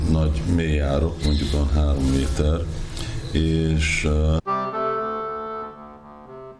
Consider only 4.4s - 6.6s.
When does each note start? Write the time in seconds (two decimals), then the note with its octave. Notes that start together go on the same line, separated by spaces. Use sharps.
4.46 C3 G3 G4
4.72 C3 A3 A4
4.98 D2
5.24 D2
5.49 D2
5.74 D2
6.00 D2
6.26 C3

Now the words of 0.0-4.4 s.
nagy, mély árok, mondjuk van három méter, és